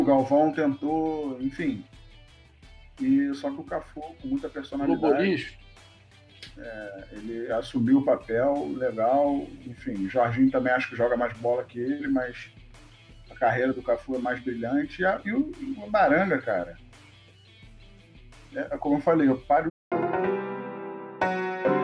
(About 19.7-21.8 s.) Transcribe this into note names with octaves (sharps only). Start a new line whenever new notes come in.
C3 E3 G#3 B3 F4
F4
F#3 F#4
G3 G4
F#3 F#4
D3 G3 C4